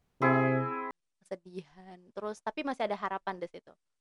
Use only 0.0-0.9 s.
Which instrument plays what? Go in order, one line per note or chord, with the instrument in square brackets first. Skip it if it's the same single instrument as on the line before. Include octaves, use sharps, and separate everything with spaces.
[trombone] C3 [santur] C4 E4 G#4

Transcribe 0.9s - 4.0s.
kesedihan. Terus tapi masih ada harapan di situ.